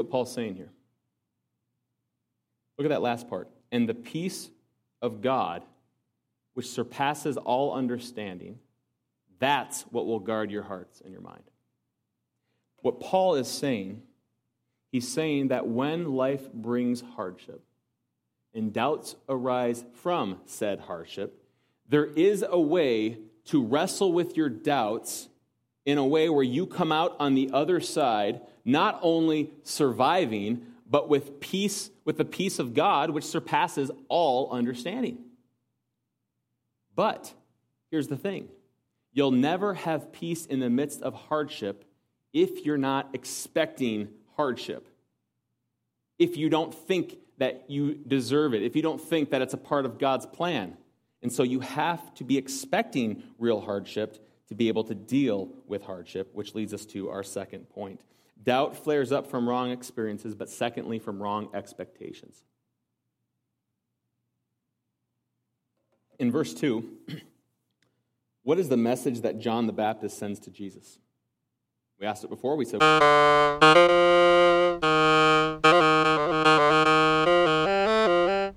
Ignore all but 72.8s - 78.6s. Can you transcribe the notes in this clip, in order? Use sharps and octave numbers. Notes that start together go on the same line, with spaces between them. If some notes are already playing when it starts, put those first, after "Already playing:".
D#3
D3
D#3
F3
F3
D#3
D#3
F3
D#3
D#3
D3
F3
D#3
D#3
D3
D#3
D#3
F3
D#3
G3
A3
F3
G3